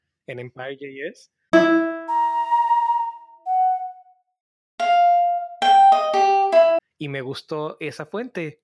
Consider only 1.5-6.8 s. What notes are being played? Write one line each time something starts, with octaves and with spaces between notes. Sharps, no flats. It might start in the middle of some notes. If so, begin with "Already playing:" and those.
E4
A#5
F#5
F5
G5
D#5
G4
E4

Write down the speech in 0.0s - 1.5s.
en Empire.js